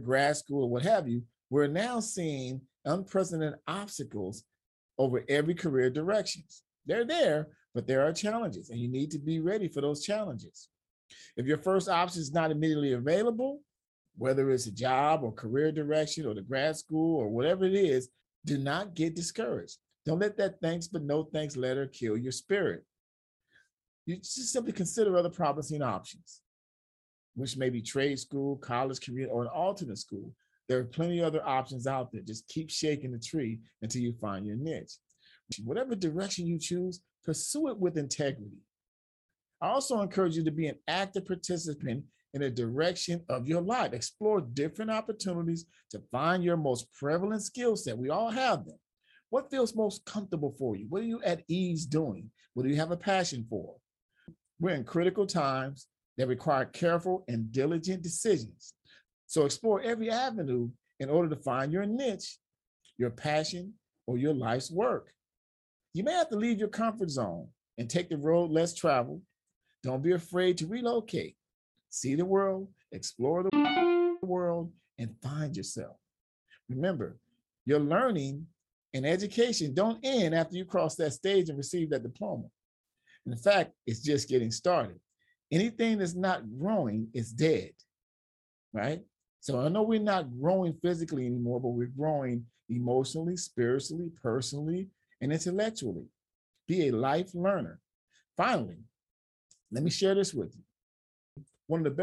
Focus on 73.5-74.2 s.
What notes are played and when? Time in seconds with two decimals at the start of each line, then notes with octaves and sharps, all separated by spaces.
73.53 D4
73.65 F#5
73.76 F4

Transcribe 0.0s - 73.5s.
grad school, or what have you, we're now seeing unprecedented obstacles over every career directions. They're there, but there are challenges, and you need to be ready for those challenges. If your first option is not immediately available, whether it's a job or career direction or the grad school or whatever it is, do not get discouraged. Don't let that thanks but no thanks letter kill your spirit. You just simply consider other promising options, which may be trade school, college, community, or an alternate school. There are plenty of other options out there. Just keep shaking the tree until you find your niche. Whatever direction you choose, pursue it with integrity. I also encourage you to be an active participant in the direction of your life. Explore different opportunities to find your most prevalent skill set. We all have them. What feels most comfortable for you? What are you at ease doing? What do you have a passion for? We're in critical times that require careful and diligent decisions. So explore every avenue in order to find your niche, your passion, or your life's work. You may have to leave your comfort zone and take the road less traveled. Don't be afraid to relocate. See the world, explore the